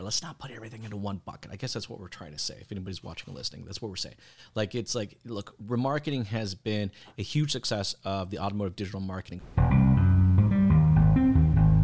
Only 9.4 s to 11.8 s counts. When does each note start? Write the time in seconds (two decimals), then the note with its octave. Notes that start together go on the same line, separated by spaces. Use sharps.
9.57 E1
9.71 C2
9.96 F#2
10.38 G#2
10.51 G3
10.70 D#2
10.96 G#1
11.16 C4
11.35 D#2
11.56 G#1